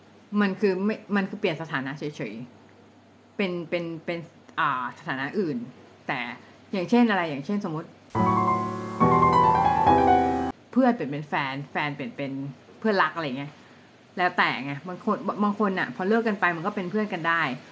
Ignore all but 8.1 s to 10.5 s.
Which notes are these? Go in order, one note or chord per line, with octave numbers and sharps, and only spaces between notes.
A2 F#3 B5
C#6
C6
C6
E2 B2 G3 C#6
C6
C6
B5
A5
G5
G#5
A5
E2 C3 E3 G#5
G5
F#5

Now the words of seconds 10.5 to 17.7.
เพื่อนเปลี่ยนเป็นแฟน แฟนเปลี่ยนเป็นเพื่อนรักอะไรเงี้ยแล้วแต่ไงบางคนบางคนอะพอเลิกกันไปมันก็เป็นเพื่อนกันได้